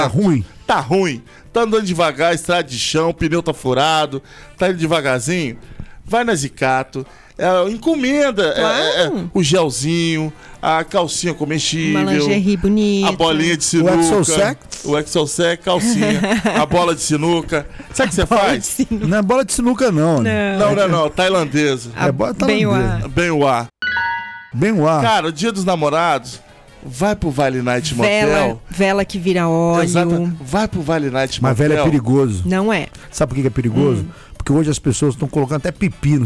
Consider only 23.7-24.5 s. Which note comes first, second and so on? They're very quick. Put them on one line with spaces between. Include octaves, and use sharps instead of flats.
F#6 B6 G#6 A#5